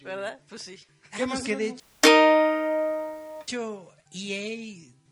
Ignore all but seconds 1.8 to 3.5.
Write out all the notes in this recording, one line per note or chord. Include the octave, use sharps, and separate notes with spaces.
D#4 A#4 D#5